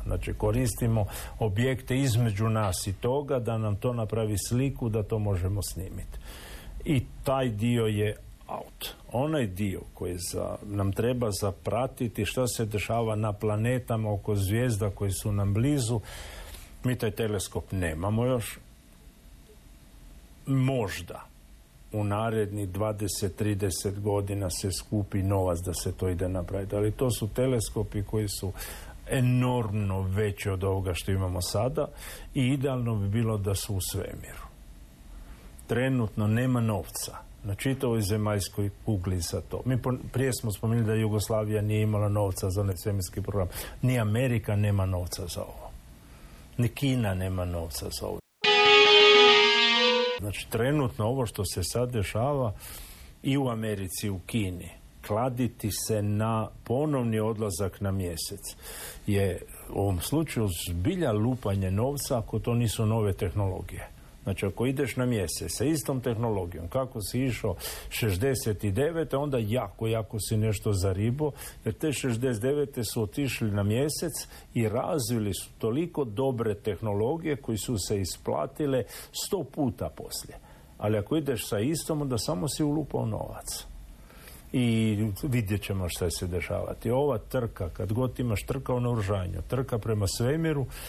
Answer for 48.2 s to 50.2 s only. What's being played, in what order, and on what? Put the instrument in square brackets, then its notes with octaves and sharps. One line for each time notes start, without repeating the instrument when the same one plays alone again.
[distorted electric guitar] B3 [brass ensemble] G#4
[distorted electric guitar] C#4
[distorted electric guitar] D#4 [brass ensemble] G#4
[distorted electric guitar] C#4
B3
A#3
[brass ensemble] B4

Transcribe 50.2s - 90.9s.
Znači, trenutno ovo što se sad dešava i u Americi u Kini, kladiti se na ponovni odlazak na mjesec je u ovom slučaju zbilja lupanje novca ako to nisu nove tehnologije. Znači ako ideš na mjesec sa istom tehnologijom kako si išao 69. onda jako, jako si nešto za ribo jer te 69. su otišli na mjesec i razvili su toliko dobre tehnologije koji su se isplatile sto puta poslije. Ali ako ideš sa istom onda samo si ulupao novac i vidjet ćemo šta se dešavati. Ova trka, kad god imaš trka u naoružanju, trka prema svemiru